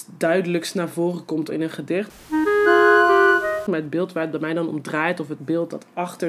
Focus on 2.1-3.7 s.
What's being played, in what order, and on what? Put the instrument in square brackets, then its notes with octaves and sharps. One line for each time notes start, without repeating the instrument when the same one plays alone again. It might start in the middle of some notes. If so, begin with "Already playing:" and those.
[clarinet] D#4
G#4
[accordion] F4 F#6
[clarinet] G4
D#5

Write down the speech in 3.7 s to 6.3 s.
Maar het beeld waar het bij mij dan om draait of het beeld dat achter